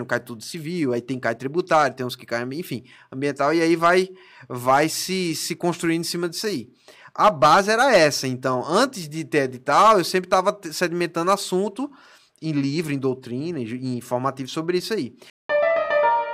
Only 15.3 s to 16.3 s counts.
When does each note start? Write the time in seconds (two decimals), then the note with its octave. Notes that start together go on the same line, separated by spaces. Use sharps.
15.49 D5
15.62 E5
15.76 D#5
15.90 D5
16.03 A#4